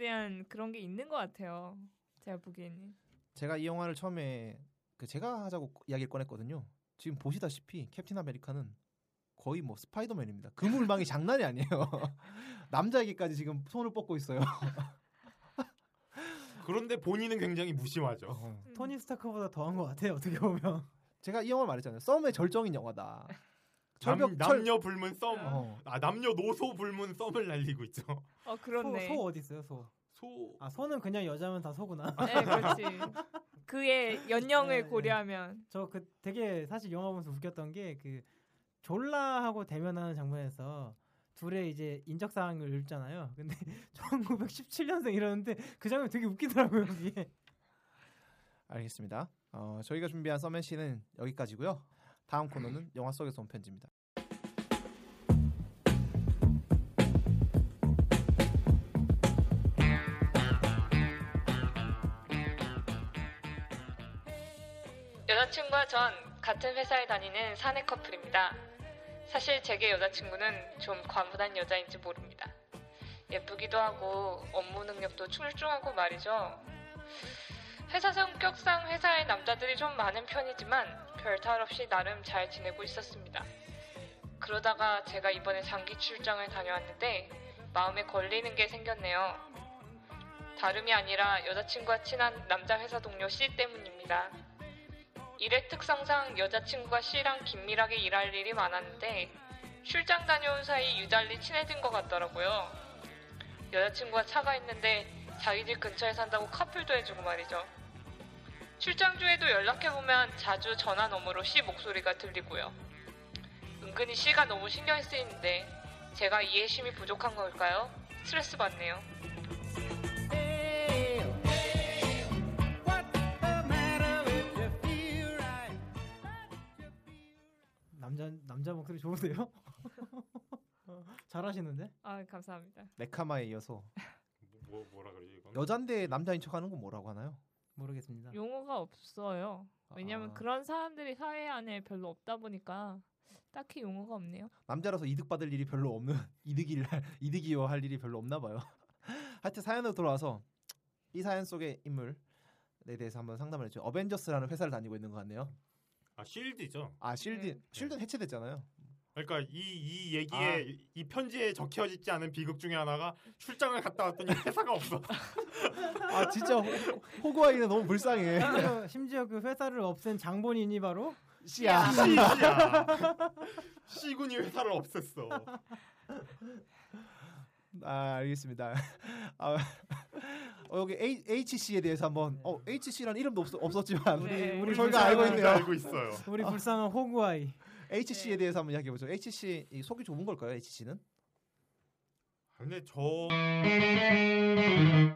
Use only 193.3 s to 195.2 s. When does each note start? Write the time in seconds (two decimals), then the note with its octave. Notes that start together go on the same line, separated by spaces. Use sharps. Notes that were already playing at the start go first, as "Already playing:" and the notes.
Already playing: E3
193.64 G#3
193.80 G#3
193.95 A3
194.11 G#3
194.57 G#3
194.67 F#3
194.77 D#3
194.85 E3
194.93 D#3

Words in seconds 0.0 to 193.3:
대한 그런 게 있는 것 같아요. 제가 보기에는. 제가 이 영화를 처음에 그 제가 하자고 이야기를 꺼냈거든요. 지금 보시다시피 캡틴 아메리카는 거의 뭐 스파이더맨입니다. 그물망이 장난이 아니에요. 남자에게까지 지금 손을 뻗고 있어요. 그런데 본인은 굉장히 무심하죠. 음. 토니 스타크보다 더한 것 같아요. 어떻게 보면. 제가 이 영화를 말했잖아요. 썸의 절정인 영화다. 남, 철벽 철 남녀 불문 썸, 어. 아 남녀 노소 불문 썸을 날리고 있죠. 어 그렇네. 소, 소 어디 있어요? 소. 소. 아 소는 그냥 여자면 다 소구나. 네, 그렇지. 그의 연령을 네, 네. 고려하면 저그 되게 사실 영화 보면서 웃겼던 게그 졸라하고 대면하는 장면에서 둘의 이제 인적 사항을 읽잖아요. 근데 1917년생 이러는데 그 장면 되게 웃기더라고요. 그게. 알겠습니다. 어, 저희가 준비한 썸앤 씨는 여기까지고요. 다음 코너는 영화 속에서 온 편지입니다. 여자친구와 전 같은 회사에 다니는 사내 커플입니다. 사실 제게 여자친구는 좀 과분한 여자인지 모릅니다. 예쁘기도 하고 업무 능력도 출중하고 말이죠. 회사 성격상 회사에 남자들이 좀 많은 편이지만 별탈 없이 나름 잘 지내고 있었습니다. 그러다가 제가 이번에 장기 출장을 다녀왔는데 마음에 걸리는 게 생겼네요. 다름이 아니라 여자친구와 친한 남자 회사 동료 C 때문입니다. 일의 특성상 여자친구가 C랑 긴밀하게 일할 일이 많았는데 출장 다녀온 사이 유달리 친해진 것 같더라고요. 여자친구가 차가 있는데 자기 집 근처에 산다고 카풀도 해주고 말이죠. 출장 중에도 연락해보면 자주 전화 너머로 C 목소리가 들리고요. 은근히 C가 너무 신경이 쓰이는데 제가 이해심이 부족한 걸까요? 스트레스 받네요. 남자 남자 목소리 좋으세요? 잘하시는데? 아 감사합니다. 네카마에 이어서 뭐 뭐라 그러지 이건? 여잔데 남자인 척하는 건 뭐라고 하나요? 모르겠습니다. 용어가 없어요. 왜냐면 아. 그런 사람들이 사회 안에 별로 없다 보니까 딱히 용어가 없네요. 남자라서 이득 받을 일이 별로 없는 이득일 이득이요 할 일이 별로 없나 봐요. 하여튼 사연으로 돌아와서 이 사연 속의 인물에 대해서 한번 상담을 했죠. 어벤져스라는 회사를 다니고 있는 것 같네요. 아 쉴드죠. 아 실드 네. 실드는 해체됐잖아요. 그러니까 이이 얘기에 아. 이, 이 편지에 적혀있지 않은 비극 중에 하나가 출장을 갔다 왔더니 회사가 없어. 아 진짜 호, 호구아이는 너무 불쌍해. 심지어, 심지어 그 회사를 없앤 장본인이 바로 씨야. 씨야. 씨군이 회사를 없앴어. 아 알겠습니다. 아, 어, 여기 H, HC에 대해서 한번 어 HC라는 이름도 없, 없었지만 네. 우리 우리 저희가 알고 있네요. 알고 있어요. 우리 불쌍한 호구아이. HC에 대해서 한번 이야기해 보죠. HC 이 속이 좁은 걸까요? HC는? 근데 저